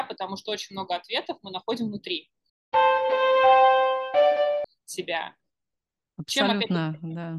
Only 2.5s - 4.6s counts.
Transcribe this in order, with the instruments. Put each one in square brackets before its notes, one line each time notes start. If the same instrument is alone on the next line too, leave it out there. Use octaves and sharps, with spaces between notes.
[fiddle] C5 [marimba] A5
[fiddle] C5
[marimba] G5
[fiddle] D5 [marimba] F#5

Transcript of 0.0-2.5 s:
потому что очень много ответов мы находим внутри